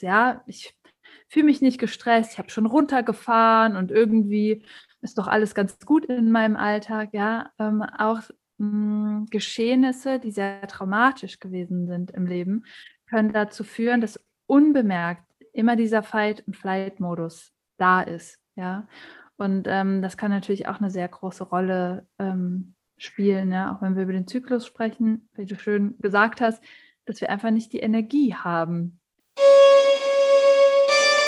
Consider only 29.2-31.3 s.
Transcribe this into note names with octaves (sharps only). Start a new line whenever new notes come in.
C#5
C#5
D5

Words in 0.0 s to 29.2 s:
Ja, ich fühle mich nicht gestresst, ich habe schon runtergefahren und irgendwie ist doch alles ganz gut in meinem Alltag. Ja, ähm, auch mh, hm, Geschehnisse, die sehr traumatisch gewesen sind im Leben, können dazu führen, dass unbemerkt immer dieser Fight- und Flight-Modus da ist. Ja, und ähm, das kann natürlich auch eine sehr große Rolle ähm, spielen, ja, auch wenn wir über den Zyklus sprechen, wie du schön gesagt hast, dass wir einfach nicht die Energie haben